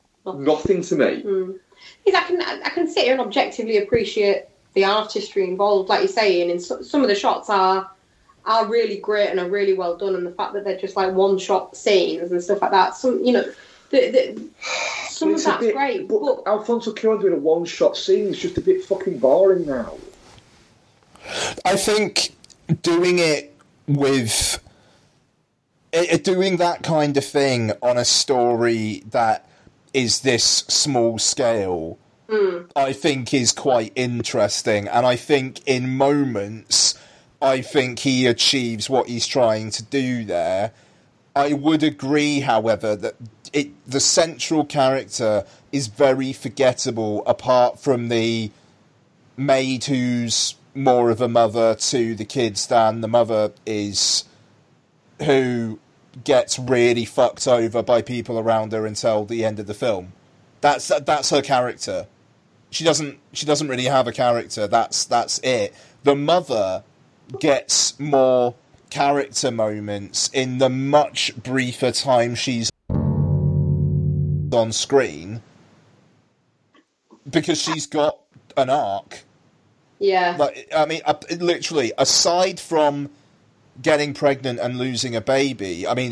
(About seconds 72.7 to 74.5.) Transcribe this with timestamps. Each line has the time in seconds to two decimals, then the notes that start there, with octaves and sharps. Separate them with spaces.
72.90 F#1 D2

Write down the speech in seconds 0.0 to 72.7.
nothing to me. Mm. Because I can I can sit here and objectively appreciate the artistry involved, like you're saying, and so, some of the shots are are really great and are really well done, and the fact that they're just like one shot scenes and stuff like that. Some you know, the, the, some of that's bit- great, But but Alfonso Cuarón doing a one-shot scene is just a bit fucking boring now. I think doing it with i- doing that kind of thing on a story that is this small scale, hmm. I think is quite interesting, and I think in moments, I think he achieves what he's trying to do there. I would agree, however, that it the central character is very forgettable, apart from the maid who's more of a mother to the kids than the mother is, who gets really fucked over by people around her until the end of the film. That's that's her character. She doesn't she doesn't really have a character. That's that's it. The mother gets more character moments in the much briefer time she's